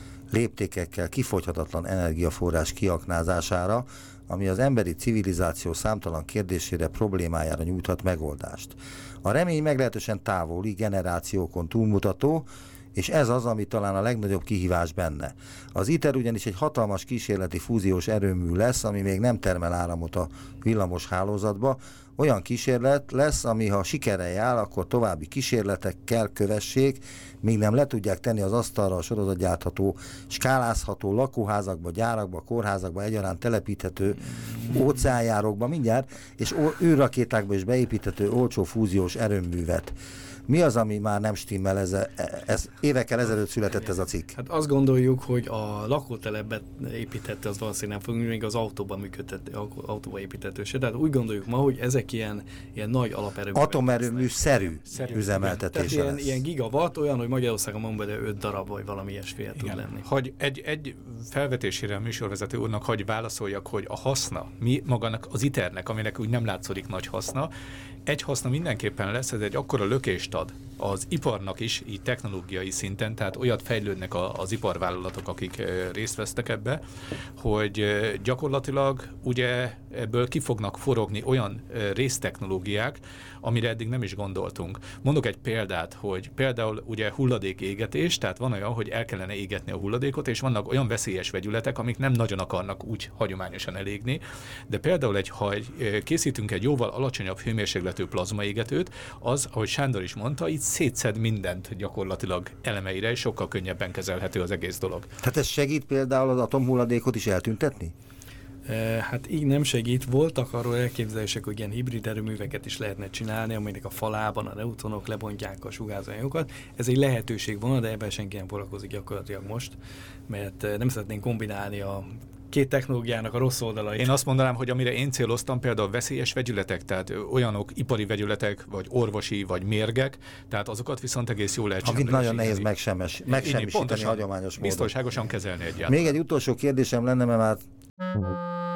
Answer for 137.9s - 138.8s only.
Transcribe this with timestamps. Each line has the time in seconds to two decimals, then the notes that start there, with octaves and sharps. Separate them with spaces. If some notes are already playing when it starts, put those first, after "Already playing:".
138.00 F#3
138.15 G#2
138.20 F#2 F3